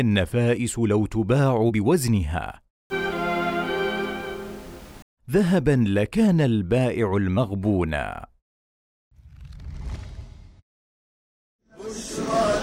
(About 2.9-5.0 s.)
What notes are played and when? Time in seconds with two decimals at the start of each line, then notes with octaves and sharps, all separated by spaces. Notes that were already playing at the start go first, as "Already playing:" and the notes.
Already playing: F3 G#3 C4 G4 G5
3.13 F4 F5
3.67 G4 G5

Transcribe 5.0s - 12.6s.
ذهبا لكان البائع المغبونا بشرى